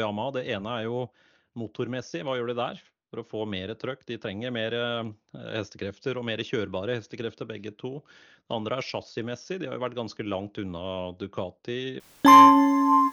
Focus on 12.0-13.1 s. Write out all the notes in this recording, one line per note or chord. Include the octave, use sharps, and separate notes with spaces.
C#4 A5 C6